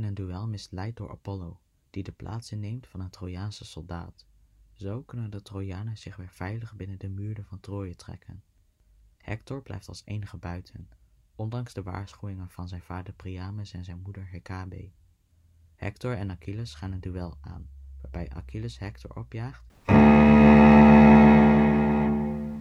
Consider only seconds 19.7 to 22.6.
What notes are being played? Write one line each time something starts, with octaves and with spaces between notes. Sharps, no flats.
D2 D#3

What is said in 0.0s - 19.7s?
een duel misleid door Apollo, die de plaats inneemt van een Trojaanse soldaat. Zo kunnen de Trojanen zich weer veilig binnen de muren van Troje trekken. Hector blijft als enige buiten, ondanks de waarschuwingen van zijn vader Priamus en zijn moeder Hekabe. Hector en Achilles gaan een duel aan, waarbij Achilles Hector opjaagt